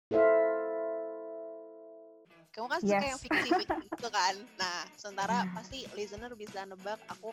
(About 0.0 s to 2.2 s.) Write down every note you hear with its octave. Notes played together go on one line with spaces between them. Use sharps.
E4 A4 C5 E5 F5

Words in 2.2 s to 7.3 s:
kamu kan suka yes. yang fiksi-fiksi gitu kan. Nah, sementara hmm. pasti listener bisa nebak aku